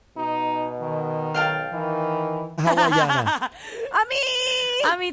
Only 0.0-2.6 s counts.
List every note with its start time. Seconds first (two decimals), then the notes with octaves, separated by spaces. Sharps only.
0.17 B2 D#4
0.81 D#3
1.34 B1 F5 G5 A5
1.72 D#3 E3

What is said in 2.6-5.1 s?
hawaiana? ¡A mí! A mí